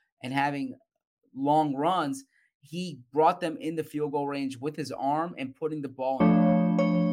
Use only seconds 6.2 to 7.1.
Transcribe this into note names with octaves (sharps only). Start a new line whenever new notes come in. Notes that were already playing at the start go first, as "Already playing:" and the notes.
Already playing: F3 A3 D4 C#5
C#5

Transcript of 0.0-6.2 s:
and having long runs. He brought them in the field goal range with his arm and putting the ball